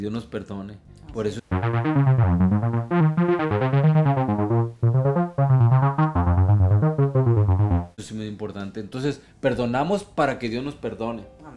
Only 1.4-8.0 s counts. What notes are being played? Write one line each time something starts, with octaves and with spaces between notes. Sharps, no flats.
F#2
A#2
A#2
D#3
C#3
C3
A#2
F#2
F2
F#2
G#2
A#2
A#2
F3
D#3
F3
F3
D#3
G#2
C3
C#3
D#3
D#3
C#3
C3
G#2
G#2
A#2
A#2
C3
C#3
F3
C#3
C3
A#2
C3
C#3
D#3
F2
F2
F#2
G#2
F#2
G#2
D#3
C#3
C3
A#2
G#2
F#2
G#2
F2